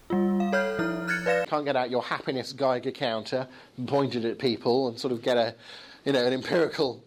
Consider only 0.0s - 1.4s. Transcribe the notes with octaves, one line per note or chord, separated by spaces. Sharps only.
G3 F4
F5
A4 C#5 F6 G6
F3 E4 F6
F6 F#6 G#6 A6 C#7
B4 D5 F5 A#6 E7